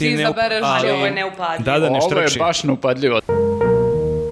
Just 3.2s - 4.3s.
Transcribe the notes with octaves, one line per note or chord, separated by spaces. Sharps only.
F#2 C#3 G#3 A#4
C#2 B2 F#3 A#3 A#4
D#2 D#3 A#3